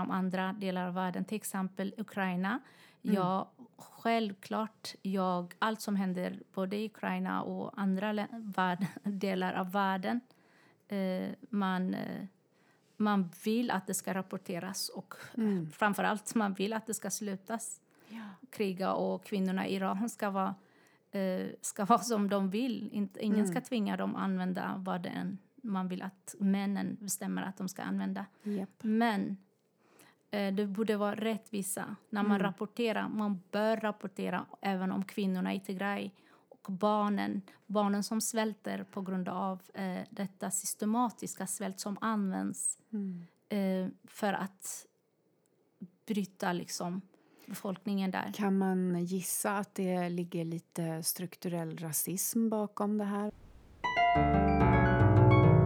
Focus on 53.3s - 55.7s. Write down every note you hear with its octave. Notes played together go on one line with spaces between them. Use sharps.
B5
F5
D2
G3
D7
B1
C#5
F#6
G#2
B2
C#6
D#3